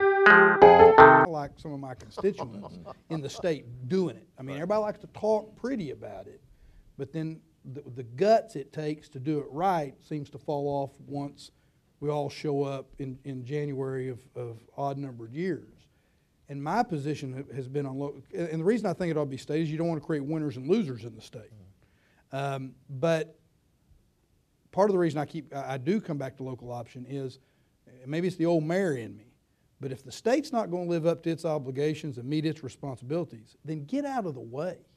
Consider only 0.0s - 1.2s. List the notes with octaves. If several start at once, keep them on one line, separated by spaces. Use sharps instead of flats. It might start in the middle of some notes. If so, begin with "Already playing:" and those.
Already playing: G4
F3 G#3
F2 G#4
A4
C3 D#3 A4